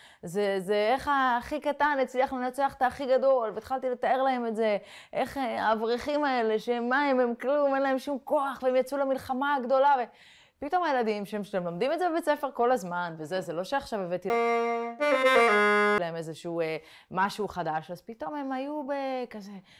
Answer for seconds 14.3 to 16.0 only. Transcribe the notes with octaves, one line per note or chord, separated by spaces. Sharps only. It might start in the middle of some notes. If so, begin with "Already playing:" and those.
Already playing: A#3
D4
C4
C4
A#3
G#3